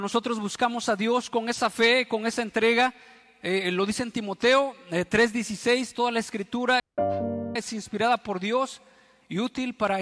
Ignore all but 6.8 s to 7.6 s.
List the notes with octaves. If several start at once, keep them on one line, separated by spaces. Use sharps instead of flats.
G2 D5 F5
A#3